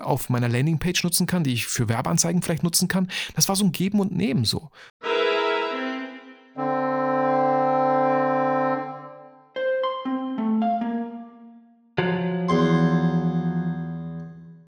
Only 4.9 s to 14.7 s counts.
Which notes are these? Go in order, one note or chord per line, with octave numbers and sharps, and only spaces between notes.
E4 G#4 A#4 B4 E5
C4
D3 C4
C5
C6
C4
A3
F5
A#3
F3 F#3
E2 C6